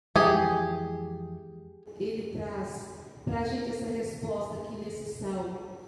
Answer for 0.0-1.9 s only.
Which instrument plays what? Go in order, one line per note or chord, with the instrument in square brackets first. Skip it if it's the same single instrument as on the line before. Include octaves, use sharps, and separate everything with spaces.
[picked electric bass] F2 E3 G#3 [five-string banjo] G4 G#4